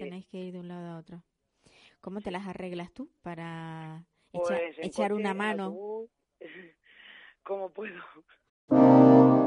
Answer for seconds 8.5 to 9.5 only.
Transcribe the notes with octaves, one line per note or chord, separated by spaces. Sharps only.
C3 D#3 G3 A#3 C4 D4 D#4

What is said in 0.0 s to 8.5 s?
tenéis que ir de un lado a otro. ¿Cómo te las arreglas tú para Pues, echa- en echar una mano? como puedo.